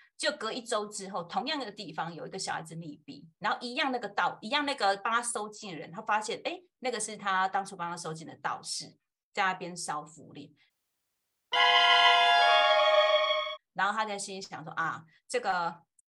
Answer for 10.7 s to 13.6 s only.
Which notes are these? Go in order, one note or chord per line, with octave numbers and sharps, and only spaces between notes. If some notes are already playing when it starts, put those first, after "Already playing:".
B4 F5 G#5 B5 C6
D#5 C#6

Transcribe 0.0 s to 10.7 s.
就隔一周之后，同样的地方有一个小孩子溺毙，然后一样那个道，一样那个帮他收金的人，他发现哎，那个是他当初帮他收金的道士，在那边烧符令。